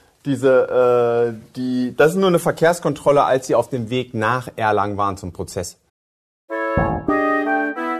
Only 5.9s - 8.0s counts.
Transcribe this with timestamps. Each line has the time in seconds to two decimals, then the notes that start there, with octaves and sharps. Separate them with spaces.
6.50 E4 A4 C#5
6.77 D#1 A1 F2
7.08 D4 G4 G#4 D#5
7.45 A3 G5
7.75 B3 E4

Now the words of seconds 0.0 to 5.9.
diese, äh, die, das ist nur eine Verkehrskontrolle, als sie auf dem Weg nach Erlangen waren zum Prozess.